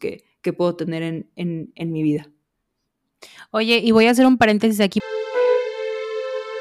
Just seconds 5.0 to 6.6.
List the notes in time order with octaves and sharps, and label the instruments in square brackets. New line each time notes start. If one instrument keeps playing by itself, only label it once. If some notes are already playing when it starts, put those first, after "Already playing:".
Already playing: [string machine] A4 C5
[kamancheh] B4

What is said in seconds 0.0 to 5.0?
que, puedo tener en, en mi vida. Oye, y voy a hacer un paréntesis aquí